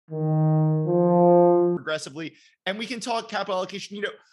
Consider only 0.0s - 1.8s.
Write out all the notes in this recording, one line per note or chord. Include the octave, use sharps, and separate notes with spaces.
D#3
F3